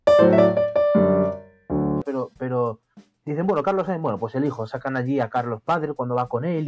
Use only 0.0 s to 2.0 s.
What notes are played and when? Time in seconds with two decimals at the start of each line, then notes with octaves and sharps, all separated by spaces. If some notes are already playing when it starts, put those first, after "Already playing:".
0.07 D5
0.19 A2 C5
0.22 F#3
0.33 E5
0.38 D5
0.57 D5
0.76 D5
0.94 F#2 D3 G3
1.70 D2 D3 F#3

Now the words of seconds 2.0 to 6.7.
pero pero dicen, bueno, Carlos Sainz, bueno, pues el hijo, sacan allí a Carlos padre cuando va con él